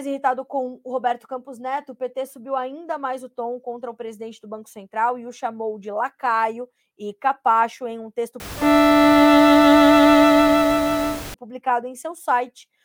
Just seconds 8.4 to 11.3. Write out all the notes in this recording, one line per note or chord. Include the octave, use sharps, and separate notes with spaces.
D4 E5